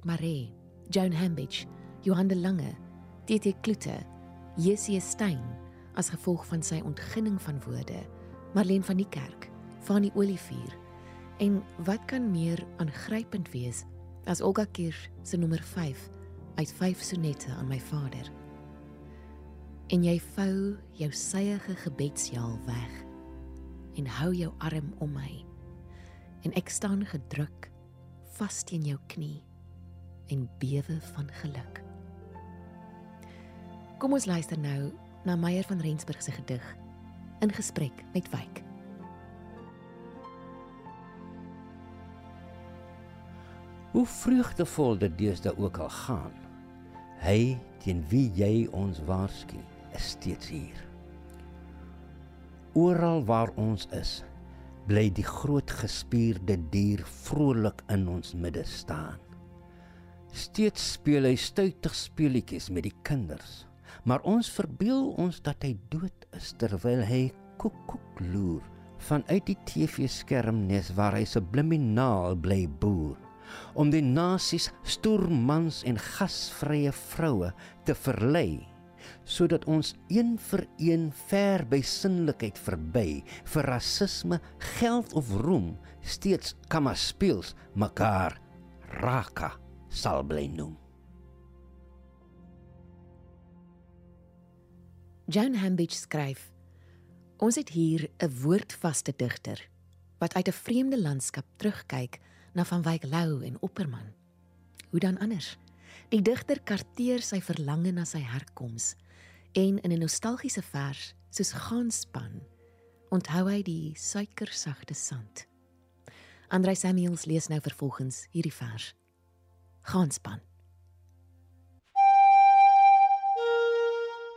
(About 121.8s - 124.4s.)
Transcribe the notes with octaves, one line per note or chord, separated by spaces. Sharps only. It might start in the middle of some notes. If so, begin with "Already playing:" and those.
G5
A#4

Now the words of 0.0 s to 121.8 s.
Maree, Joan Hambidge, Johan de Lange, T.T. Kloete, J.C. Stein as gevolg van sy ontginning van woorde, Marlene van die Kerk, Fanny Olivier. En wat kan meer aangrypend wees as Olga Kirsch se nommer 5 uit 5 sonette aan my vader? En jy vou jou syeige gebedsjaal weg en hou jou arm om my. En ek staan gedruk vas teen jou knie en bewe van geluk. Kom ons luister nou na Meyer van Rensburg se gedig in gesprek met Wyk. Hoe vreugdevol dit deesdae ook al gaan. Hy teen wie jy ons waarsku, is steeds hier. Oral waar ons is, bly die groot gespierde dier vrolik in ons midde staan. Steeds speel hy stuitig speletjies met die kinders, maar ons verbeel ons dat hy dood is terwyl hy koekoek loer vanuit die TV-skermnes waar hy subliminaal bly boer om die nasies stoermans en gasvrye vroue te verlei sodat ons een vir een ver by sinlikheid verby vir rasisme, geld of roem steeds kama speels mekaar raka sal bly noem. Jan Hambidge skryf: Ons het hier 'n woordvaste digter wat uit 'n vreemde landskap terugkyk na Van Wyk Lou en Opperman. Hoe dan anders? Die digter karteer sy verlange na sy herkoms en in 'n nostalgiese vers soos Gaanspan onthou hy die suikersagte sand. Andrei Samuels lees nou vervolgens hierdie vers. Gaanspan.